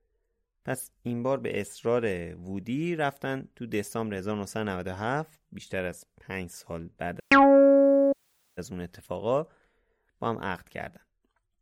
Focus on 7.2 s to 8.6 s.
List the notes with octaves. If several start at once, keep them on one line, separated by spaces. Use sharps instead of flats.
C#4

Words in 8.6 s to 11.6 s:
از اون اتفاقا با هم عقد کردن.